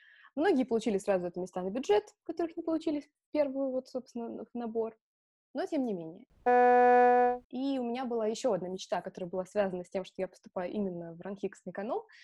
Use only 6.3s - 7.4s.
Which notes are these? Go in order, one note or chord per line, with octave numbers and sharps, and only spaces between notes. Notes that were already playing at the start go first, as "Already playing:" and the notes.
B3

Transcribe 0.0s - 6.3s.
Многие получили сразу это места на бюджет, которых не получили в первую, вот, собственно, набор но тем не менее.